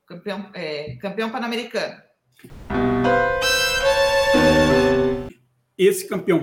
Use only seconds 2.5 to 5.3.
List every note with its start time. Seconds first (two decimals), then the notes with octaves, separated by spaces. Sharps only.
2.70 C2 B2
3.04 B4 C5 F5
3.42 E6 G6
3.83 C#5 A5
4.33 D#2 D#3 B3
4.70 C3 B3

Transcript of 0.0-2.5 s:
campeão, é, campeão pan-americano.